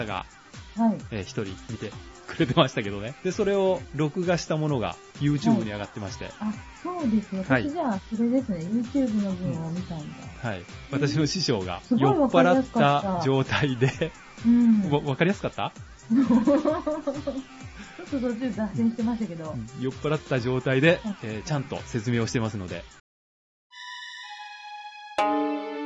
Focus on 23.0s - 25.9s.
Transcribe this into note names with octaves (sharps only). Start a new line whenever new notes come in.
B5 A6 A#6
G#5
G#3 D4 A4